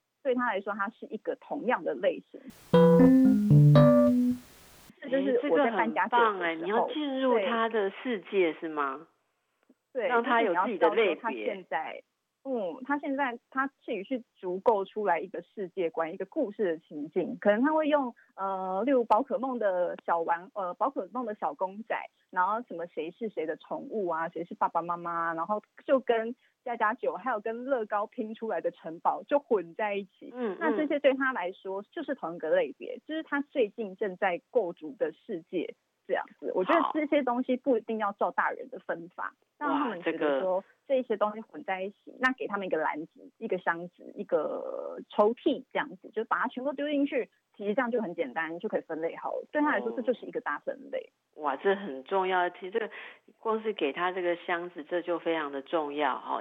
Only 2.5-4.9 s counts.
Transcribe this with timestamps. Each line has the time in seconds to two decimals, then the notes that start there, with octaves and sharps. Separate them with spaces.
2.74 F3 B4
2.99 C4
3.25 G#3
3.51 D3
3.76 B3 D5